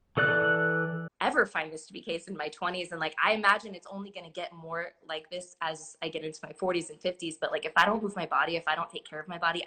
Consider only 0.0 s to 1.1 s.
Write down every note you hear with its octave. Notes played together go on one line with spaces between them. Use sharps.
E3 A4 D5 F#6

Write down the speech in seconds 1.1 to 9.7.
ever find this to be case in my 20s and like I imagine it's only going to get more like this as I get into my 40s and 50s but like if I don't move my body if I don't take care of my body